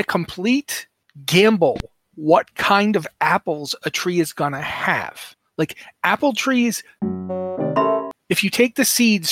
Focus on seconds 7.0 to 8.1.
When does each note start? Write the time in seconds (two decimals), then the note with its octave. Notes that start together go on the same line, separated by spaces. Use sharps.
7.02 F#2
7.29 F#3
7.57 D#2 C3 D#3 D5
7.76 A3 C#4 G4 A#4 E5 B5 C6